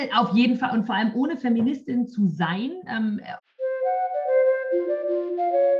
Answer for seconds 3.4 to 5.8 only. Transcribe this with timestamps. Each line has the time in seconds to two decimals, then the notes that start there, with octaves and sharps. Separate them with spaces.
3.60 C5
3.84 F#5
4.14 D5
4.27 C5
4.46 C5
4.72 F4
4.88 D5
5.08 F4
5.38 F5
5.52 C#5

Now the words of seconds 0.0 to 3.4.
auf jeden Fall und vor allem ohne Feministin zu sein, ähm,